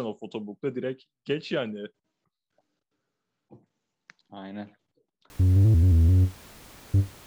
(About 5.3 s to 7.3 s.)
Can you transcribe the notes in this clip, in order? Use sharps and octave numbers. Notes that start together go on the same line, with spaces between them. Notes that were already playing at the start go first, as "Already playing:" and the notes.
F#2
G2
A2
E2
F#2
E2
F#2
G2